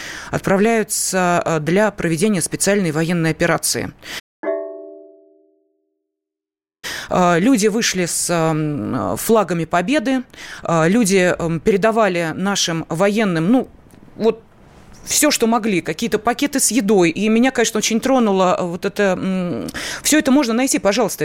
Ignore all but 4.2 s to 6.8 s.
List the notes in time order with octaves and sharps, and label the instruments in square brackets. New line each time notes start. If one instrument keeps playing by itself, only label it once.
[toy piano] D#4 F#4 G4 D5 E5